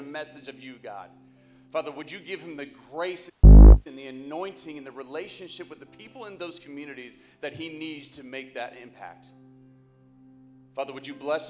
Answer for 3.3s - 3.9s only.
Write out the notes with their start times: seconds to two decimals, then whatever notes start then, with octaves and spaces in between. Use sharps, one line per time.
3.43 G#1